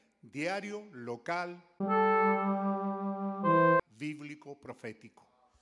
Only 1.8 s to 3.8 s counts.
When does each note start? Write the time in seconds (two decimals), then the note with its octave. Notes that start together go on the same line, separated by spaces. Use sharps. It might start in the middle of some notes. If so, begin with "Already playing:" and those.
Already playing: G3
1.89 A4
3.44 E3 C5